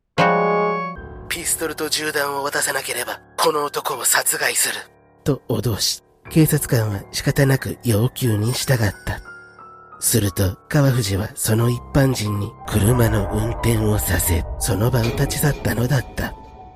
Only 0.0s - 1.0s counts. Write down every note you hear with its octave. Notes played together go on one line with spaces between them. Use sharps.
F3 G3 G#3 F#4 C#5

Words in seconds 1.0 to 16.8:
ピストルと銃弾を渡さなければこの男を殺害する。と脅し、警察官は仕方なく要求に従った。すると、川藤はその一般人に車の運転をさせ、その場を立ち去ったのだった。